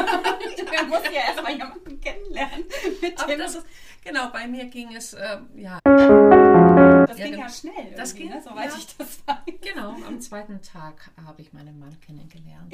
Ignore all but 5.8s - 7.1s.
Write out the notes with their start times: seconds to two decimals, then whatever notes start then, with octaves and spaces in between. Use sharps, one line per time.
5.86 C#4
6.09 G#3
6.31 F#4
6.54 F3
6.77 C#4